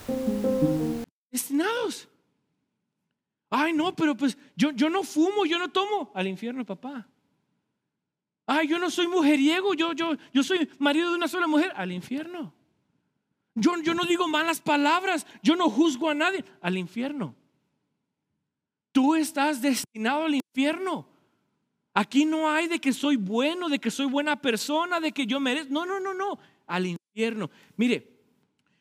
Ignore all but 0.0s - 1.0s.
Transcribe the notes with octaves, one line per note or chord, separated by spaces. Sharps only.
C4
G#3
C4
D#3
A#3